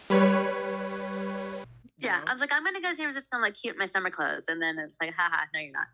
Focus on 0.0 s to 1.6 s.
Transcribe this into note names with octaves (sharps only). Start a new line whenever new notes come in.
G3 B4 C#5